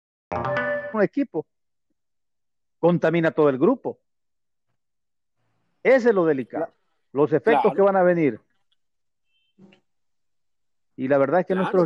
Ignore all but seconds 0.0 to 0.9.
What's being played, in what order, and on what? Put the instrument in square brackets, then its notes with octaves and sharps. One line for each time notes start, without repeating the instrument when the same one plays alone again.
[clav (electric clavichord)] F2 A#2
[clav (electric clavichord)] C3 [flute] D5
[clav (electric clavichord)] B3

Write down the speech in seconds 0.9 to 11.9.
un equipo? Contamina todo el grupo. Ese es lo delicado. Los efectos que van a venir. Y la verdad es que nuestros